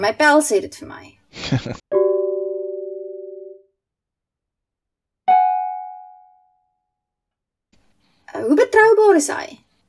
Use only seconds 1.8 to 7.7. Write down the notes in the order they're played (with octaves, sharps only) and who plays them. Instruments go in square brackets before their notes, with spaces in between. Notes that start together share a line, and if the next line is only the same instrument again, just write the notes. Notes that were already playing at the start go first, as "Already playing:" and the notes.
[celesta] F#4 G4 D5
[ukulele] F#5 G#5